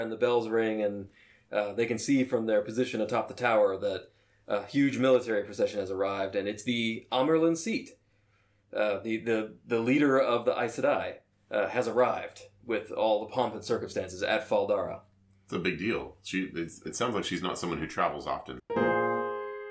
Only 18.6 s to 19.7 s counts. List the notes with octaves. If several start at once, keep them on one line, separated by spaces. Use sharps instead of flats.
A#4
A#2 G#4 C5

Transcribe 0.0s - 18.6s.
and the bells ring, and uh, they can see from their position atop the tower that a huge military procession has arrived, and it's the Amyrlin seat. uh, the, the the leader of the Aes Sedai uh, has arrived with all the pomp and circumstances at Fal Dara. It's a big deal. She. It sounds like she's not someone who travels often.